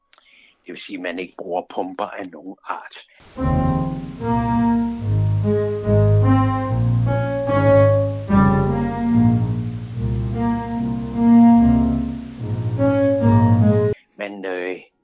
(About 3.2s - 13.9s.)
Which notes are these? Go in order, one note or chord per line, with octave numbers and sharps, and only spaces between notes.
F1 D#2 C#3 C4
C2 A#2 A#3
G#2
G#1
G#3
G#1 G#2 G#3
C4
A#1 A#2
C#4
G#1 G#2 C#4
F1 F2 C#3 G3
A#3
A#1 G#2
C2 A#2
A#3
C2 A#2
A#3
C#2 C3
A#1 G#2
C#4
A#1 G#2 A#3
G#3